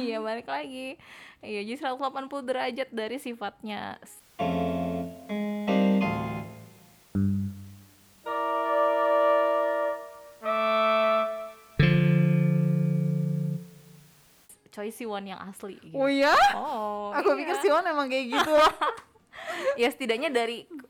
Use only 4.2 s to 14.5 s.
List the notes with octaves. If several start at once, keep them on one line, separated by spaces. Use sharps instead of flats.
F2 C#3 A3 F4
G#3
G3 A#3 C4 D4 D#4 G4
A1 D2 F5 A5 C6 D#6
G2
E4 A#4 D5
A3 E5 D6
D3 F3